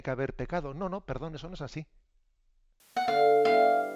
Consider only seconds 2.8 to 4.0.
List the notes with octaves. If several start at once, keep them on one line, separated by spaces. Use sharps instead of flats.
F#5
D3 F5
G3 B3 E4 G4 F5